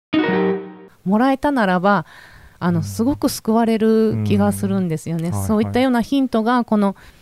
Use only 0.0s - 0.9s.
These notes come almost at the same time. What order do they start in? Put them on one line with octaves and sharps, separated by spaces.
D#4 F#4 A#4 F#3 G4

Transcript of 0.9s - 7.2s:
もらえたならばあの、うん。すごく救われる気がするんですよね、うん。はいそういったようなヒントがこの、